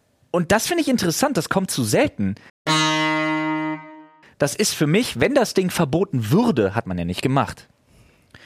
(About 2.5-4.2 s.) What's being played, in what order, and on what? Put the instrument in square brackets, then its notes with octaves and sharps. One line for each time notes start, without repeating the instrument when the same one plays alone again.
[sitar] D#3 D#4